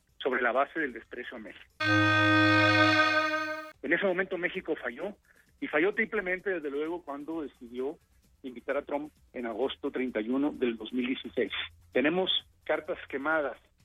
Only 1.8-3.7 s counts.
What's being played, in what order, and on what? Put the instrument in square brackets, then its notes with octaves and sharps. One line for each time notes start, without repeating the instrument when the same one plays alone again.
[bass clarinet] G#2 [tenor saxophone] D#4